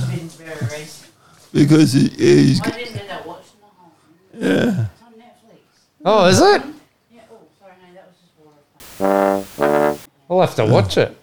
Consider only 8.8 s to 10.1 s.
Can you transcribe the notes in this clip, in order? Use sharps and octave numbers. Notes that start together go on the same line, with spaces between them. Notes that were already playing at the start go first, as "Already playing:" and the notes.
G2
D2